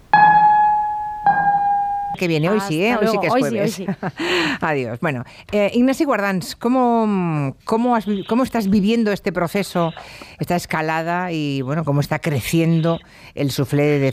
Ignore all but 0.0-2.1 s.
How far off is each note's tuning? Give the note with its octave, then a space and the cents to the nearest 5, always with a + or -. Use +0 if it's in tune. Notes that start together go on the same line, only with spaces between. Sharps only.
G#5 +25
G#5 -45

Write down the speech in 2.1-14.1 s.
que viene. Hoy sí, ¿eh? Hoy sí que es jueves. Adiós. Bueno, eh, Ignacio Guardans, ¿cómo, cómo, ¿cómo estás viviendo este proceso, esta escalada y, bueno, cómo está creciendo el suflé de